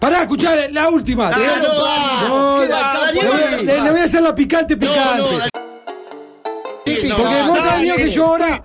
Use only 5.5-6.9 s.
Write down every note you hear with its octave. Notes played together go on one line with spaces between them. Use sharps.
A#3 E4 F#5
F#4 G#4 F5
D3 G3
E4 A4 G5
G#3 A#3 C5